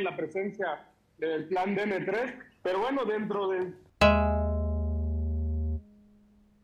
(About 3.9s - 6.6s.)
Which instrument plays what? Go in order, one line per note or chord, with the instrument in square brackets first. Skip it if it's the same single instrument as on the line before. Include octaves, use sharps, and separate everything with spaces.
[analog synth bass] D#2 [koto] G#3 E5